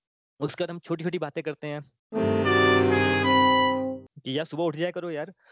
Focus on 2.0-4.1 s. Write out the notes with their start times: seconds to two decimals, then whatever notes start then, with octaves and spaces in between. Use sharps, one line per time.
2.13 G2 C3 D#3 A3
2.45 F#4 D5
2.91 G#4
3.24 C4 B5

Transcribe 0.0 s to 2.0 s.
उसके बाद हम छोटी छोटी बातें करते हैं